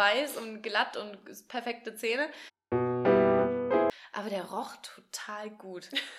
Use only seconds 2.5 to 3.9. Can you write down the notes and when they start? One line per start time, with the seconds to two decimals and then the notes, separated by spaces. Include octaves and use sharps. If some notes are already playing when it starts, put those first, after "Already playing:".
2.72 B2
3.05 G3 B3 E4 G4
3.39 B3
3.71 E4 G#4 C5